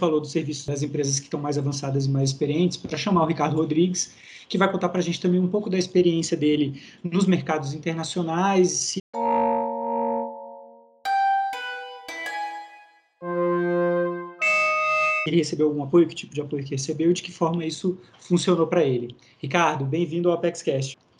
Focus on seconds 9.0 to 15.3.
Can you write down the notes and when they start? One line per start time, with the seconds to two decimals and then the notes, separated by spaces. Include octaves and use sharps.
9.14 A#3 A#4 C#5 F5 A5 A#5
11.05 G5
11.53 B4
12.09 E4
12.26 G#5
13.23 F3 C5
14.42 D#5 D#6 C7 C#7 E7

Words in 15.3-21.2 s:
ele recebeu algum apoio, que tipo de apoio que recebeu e de que forma isso funcionou para ele. Ricardo, bem-vindo ao ApexCast.